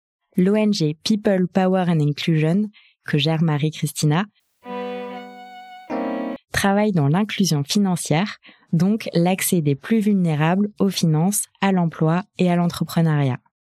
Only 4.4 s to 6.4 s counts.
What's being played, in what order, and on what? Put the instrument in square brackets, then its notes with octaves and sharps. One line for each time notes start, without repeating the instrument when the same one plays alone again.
[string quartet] G3 B3 B4
F#5
[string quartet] G3 C#4 E4 [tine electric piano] A#3 C4 D#4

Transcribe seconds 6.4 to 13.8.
travaille dans l'inclusion financière, donc l'accès des plus vulnérables aux finances, à l'emploi et à l'entrepreneuriat.